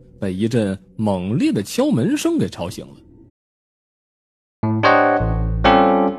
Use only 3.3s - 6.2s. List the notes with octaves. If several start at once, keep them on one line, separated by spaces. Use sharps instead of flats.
A2
D4 G4 C5 C#5 D#5 F#5
A1
G3 C4 C#4 F4 G4 A4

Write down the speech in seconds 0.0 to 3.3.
被一阵猛烈的敲门声给吵醒了。